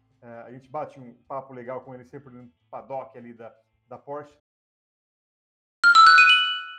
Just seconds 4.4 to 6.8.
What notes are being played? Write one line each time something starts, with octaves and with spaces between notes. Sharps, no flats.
F6
E6
F#6
D#7
F#7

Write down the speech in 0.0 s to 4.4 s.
Uh, a gente bate um papo legal com ele sempre no paddock ali da, da Porsche.